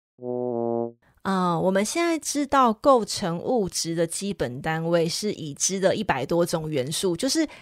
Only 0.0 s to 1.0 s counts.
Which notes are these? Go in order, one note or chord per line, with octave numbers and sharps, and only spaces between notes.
B2
A#2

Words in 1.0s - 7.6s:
啊、我们现在知道构成物质的基本单位是已知的一百多种元素，就是